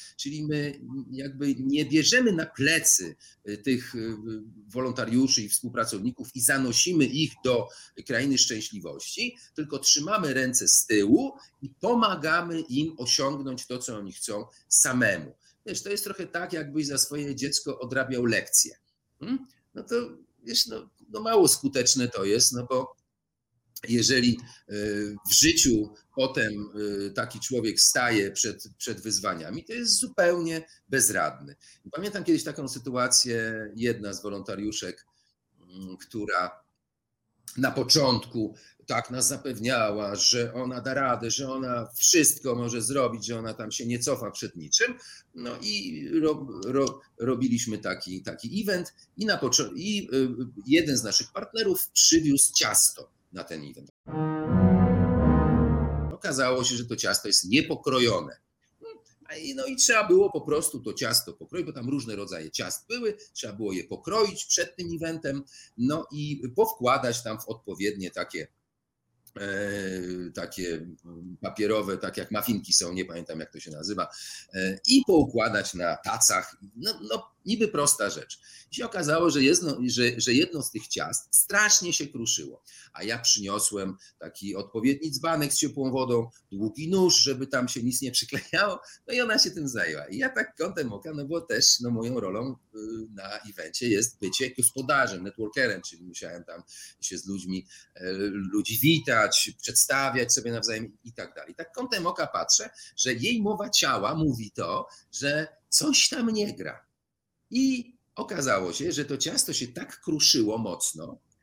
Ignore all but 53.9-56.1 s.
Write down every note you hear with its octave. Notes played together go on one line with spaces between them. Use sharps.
D#3
G1 F#2 B2 F3 F#3 B3
A1 D2 D#3 G#3 B3
D2 A2 A#3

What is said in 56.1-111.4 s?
Okazało się, że to ciasto jest niepokrojone. No i trzeba było po prostu to ciasto pokroić, bo tam różne rodzaje ciast były, trzeba było je pokroić przed tym eventem, no i powkładać tam w odpowiednie takie takie papierowe, tak jak mafinki są, nie pamiętam jak to się nazywa, e, i poukładać na tacach. No, no niby prosta rzecz. I się okazało, że jedno, że, że jedno z tych ciast strasznie się kruszyło, a ja przyniosłem taki odpowiedni dzbanek z ciepłą wodą, długi nóż, żeby tam się nic nie przyklejało, no i ona się tym zajęła. I ja tak kątem oka, no bo też no, moją rolą y, na evencie jest bycie gospodarzem, networkerem, czyli musiałem tam się z ludźmi, e, ludzi witać, przedstawiać sobie nawzajem i tak dalej. Tak kątem oka patrzę, że jej mowa ciała mówi to, że coś tam nie gra i okazało się, że to ciasto się tak kruszyło mocno,